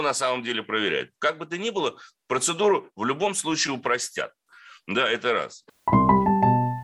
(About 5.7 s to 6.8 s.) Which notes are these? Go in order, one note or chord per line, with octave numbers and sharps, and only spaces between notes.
B5
C2 C6
G3 B5
G3 A5
B2 A5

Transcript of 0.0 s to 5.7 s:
на самом деле проверяют. Как бы то ни было, процедуру в любом случае упростят. Да, это раз.